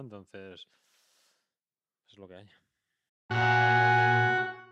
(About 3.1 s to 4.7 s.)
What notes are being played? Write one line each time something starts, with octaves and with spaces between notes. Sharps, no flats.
A#2 F#4 G#5